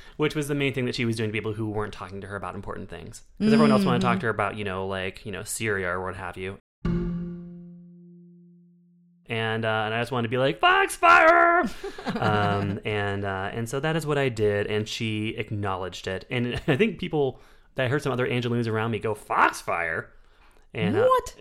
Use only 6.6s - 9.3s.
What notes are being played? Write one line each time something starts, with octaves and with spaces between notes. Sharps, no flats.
F3 F4